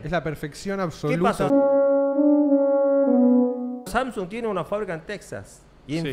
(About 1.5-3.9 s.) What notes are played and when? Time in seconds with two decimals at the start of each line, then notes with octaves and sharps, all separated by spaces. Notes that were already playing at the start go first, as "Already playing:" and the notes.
Already playing: C#4
2.16 D4
2.46 C#4
3.07 B3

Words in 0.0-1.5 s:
Es la perfección ¿Qué absoluta. pasó?